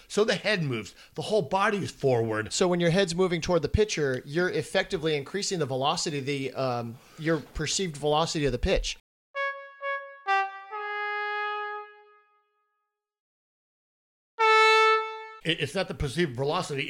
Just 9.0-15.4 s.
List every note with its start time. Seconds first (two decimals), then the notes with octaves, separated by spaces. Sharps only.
9.35 C#5
9.82 C#5
10.27 G4
10.73 G#4
14.40 A4